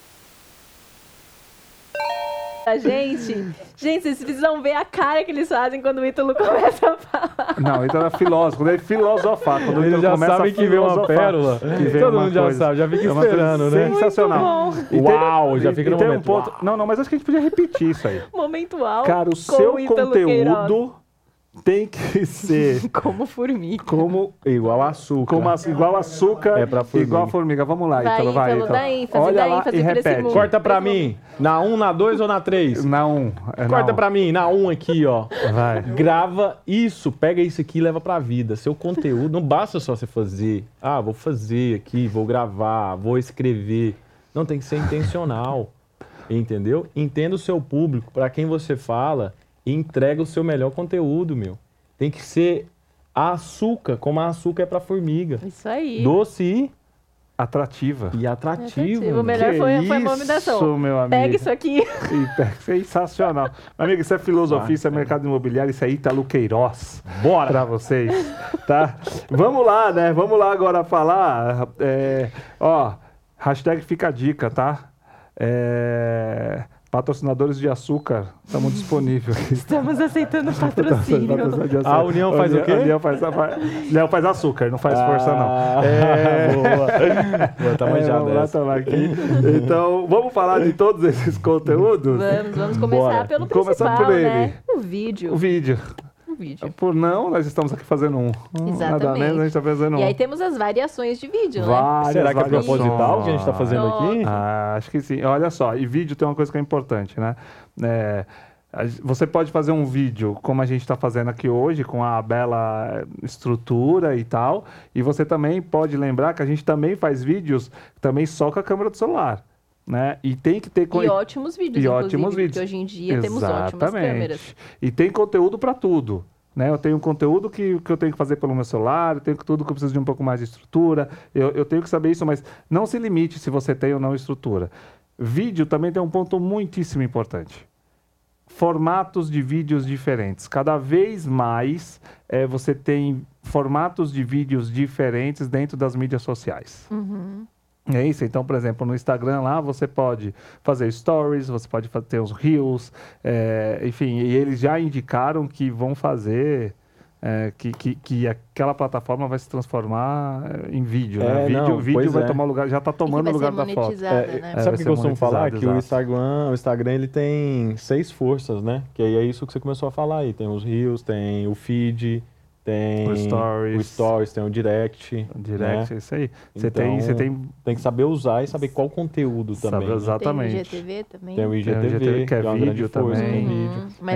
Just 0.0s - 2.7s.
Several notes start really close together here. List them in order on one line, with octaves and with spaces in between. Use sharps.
D5 A5 A#5 F5